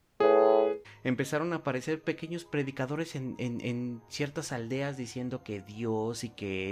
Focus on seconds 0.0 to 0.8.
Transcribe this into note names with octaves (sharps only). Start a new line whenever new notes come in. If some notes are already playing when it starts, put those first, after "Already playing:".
A2 G#4 B4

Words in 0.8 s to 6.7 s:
empezaron a aparecer pequeños predicadores en, en, en, ciertas aldeas diciendo que Dios y que